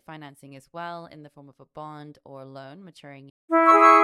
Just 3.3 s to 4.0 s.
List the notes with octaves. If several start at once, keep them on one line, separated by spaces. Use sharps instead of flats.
E4
C#6 E6
G#4
C#6 E6